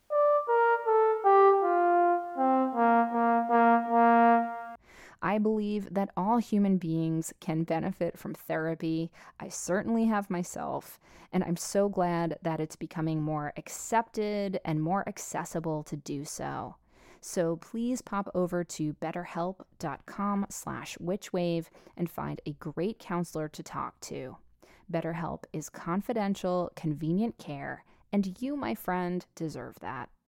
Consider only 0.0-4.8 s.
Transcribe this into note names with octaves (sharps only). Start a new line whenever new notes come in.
D5
A#4
A4
G4
F4
C4
A#3
A#3
A#3
A#3